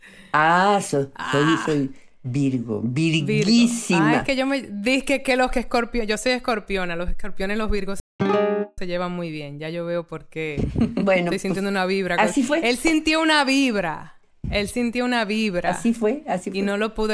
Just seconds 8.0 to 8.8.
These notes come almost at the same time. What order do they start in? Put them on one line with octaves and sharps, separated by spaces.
G3 D4 G#4 G#3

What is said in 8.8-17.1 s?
se llevan muy bien. Ya yo veo por qué. bueno, estoy sintiendo una vibra. Así fue. Él sintió una vibra. Él sintió una vibra. Así fue, así fue. Y no lo pudo